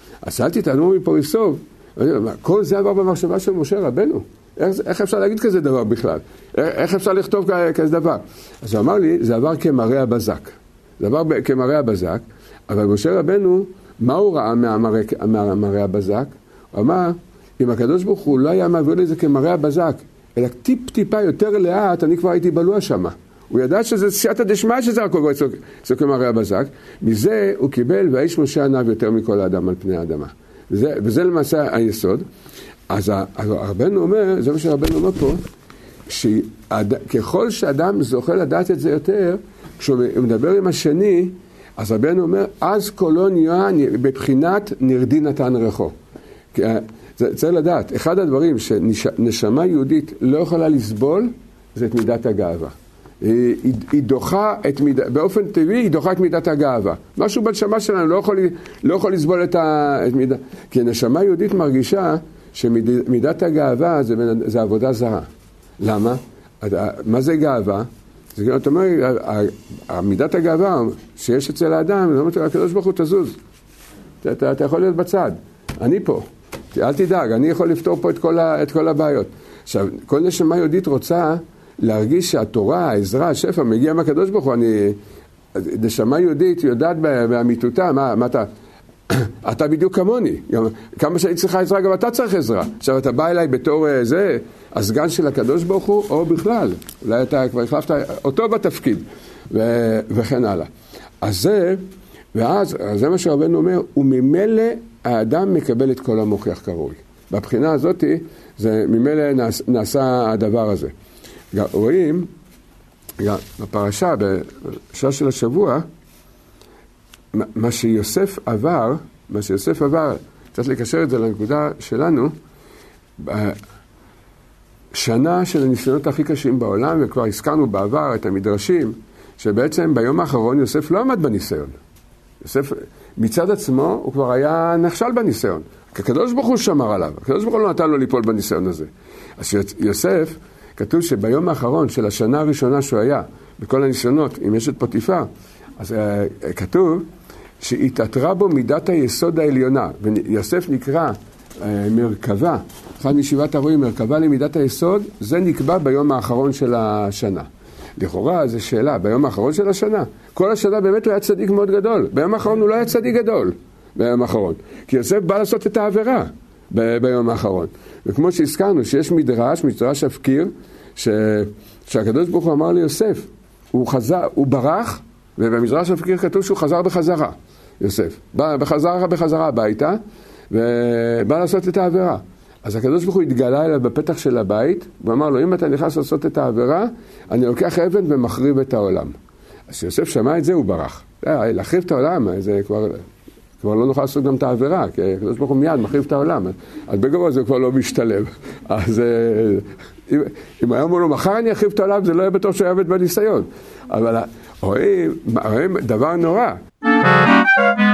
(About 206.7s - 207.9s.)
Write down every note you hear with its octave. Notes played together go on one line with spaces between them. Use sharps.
A#3 C#4 D4 A4
C#3 F3 G3 F#4 G#4 A4
G3 A#3 C#4 D#4 F#4 G4
G5
G#3 B4 C#5 F5
G#3 B3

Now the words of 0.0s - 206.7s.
אז שאלתי את האדמו"ר מפוריסוב, כל זה עבר במחשבה של משה רבנו. איך, איך אפשר להגיד כזה דבר בכלל? איך אפשר לכתוב כזה דבר? אז הוא אמר לי, זה עבר כמראה הבזק. זה עבר כמראה הבזק, אבל משה רבנו, מה הוא ראה מהמראה הבזק? הוא אמר, אם הקדוש ברוך הוא לא היה מעביר לי זה כמראה הבזק, אלא טיפ-טיפה יותר לאט, אני כבר הייתי בלוע שמה. הוא ידע שזה סייעתא דשמיא שזה עובר אצלו כמראה הבזק. מזה הוא קיבל, והאיש משה עניו יותר מכל האדם על פני האדמה. וזה, וזה למעשה היסוד. אז רבנו אומר, זה מה שרבנו אומר פה, שככל שאדם זוכה לדעת את זה יותר, כשהוא מדבר עם השני, אז רבנו אומר, אז קולו נהיה בבחינת נרדי נתן ריחו. צריך לדעת, אחד הדברים שנשמה יהודית לא יכולה לסבול, זה את מידת הגאווה. היא, היא דוחה את מידת, באופן טבעי היא דוחה את מידת הגאווה. משהו בנשמה שלנו לא יכול, לא יכול לסבול את, ה, את מידת... כי נשמה יהודית מרגישה שמידת הגאווה זה, זה עבודה זרה. למה? מה זה גאווה? זה זאת אומרת, מידת הגאווה שיש אצל האדם, זה אומר, הקדוש ברוך הוא תזוז. אתה, אתה, אתה יכול להיות בצד, אני פה. אל תדאג, אני יכול לפתור פה את כל, ה, את כל הבעיות. עכשיו, כל נשמה יהודית רוצה להרגיש שהתורה, העזרה, השפע, מגיע מהקדוש ברוך הוא. אני... נשמה יהודית יודעת באמיתותה, מה, מה אתה... אתה בדיוק כמוני, גם, כמה שאני צריכה עזרה, גם אתה צריך עזרה. עכשיו אתה בא אליי בתור אה, זה, הסגן של הקדוש ברוך הוא, או בכלל, אולי אתה כבר החלפת אותו בתפקיד, ו, וכן הלאה. אז זה, ואז, זה מה שרבנו אומר, וממילא האדם מקבל את כל המוכיח כראוי. בבחינה הזאת, זה ממילא נעש, נעשה הדבר הזה. רואים, בפרשה, בשעה של השבוע, מה שיוסף עבר, מה שיוסף עבר, צריך לקשר את זה לנקודה שלנו, שנה של הניסיונות הכי קשים בעולם, וכבר הזכרנו בעבר את המדרשים, שבעצם ביום האחרון יוסף לא עמד בניסיון. יוסף, מצד עצמו, הוא כבר היה נכשל בניסיון. הקדוש ברוך הוא שמר עליו, הקדוש ברוך הוא לא נתן לו ליפול בניסיון הזה. אז יוסף, כתוב שביום האחרון של השנה הראשונה שהוא היה, בכל הניסיונות עם אשת פוטיפה, אז uh, כתוב שהתעטרה בו מידת היסוד העליונה, ויוסף נקרא uh, מרכבה, אחד משבעת הרואים, מרכבה למידת היסוד, זה נקבע ביום האחרון של השנה. לכאורה זו שאלה, ביום האחרון של השנה, כל השנה באמת הוא היה צדיק מאוד גדול, ביום האחרון הוא לא היה צדיק גדול, ביום האחרון, כי יוסף בא לעשות את העבירה ב- ביום האחרון. וכמו שהזכרנו, שיש מדרש, מדרש אבקיר, ש... שהקדוש ברוך הוא אמר ליוסף, הוא חזר, הוא ברח, ובמדרש אבקיר כתוב שהוא חזר בחזרה, יוסף. בא בחזרה בחזרה הביתה, ובא לעשות את העבירה. אז הקדוש ברוך הוא התגלה אליו בפתח של הבית, ואמר לו, אם אתה נכנס לעשות את העבירה, אני לוקח אבן ומחריב את העולם. אז כשיוסף שמע את זה, הוא ברח. אה, להחריב את העולם, זה כבר, כבר לא נוכל לעשות גם את העבירה, כי הקדוש ברוך הוא מיד מחריב את העולם. אז בגרוע זה כבר לא משתלב. אז אה, אם, אם היה אומר לו, מחר אני אחריב את העולם, זה לא יהיה בטוח שהוא יעבד בניסיון. אבל רואים, רואים דבר נורא,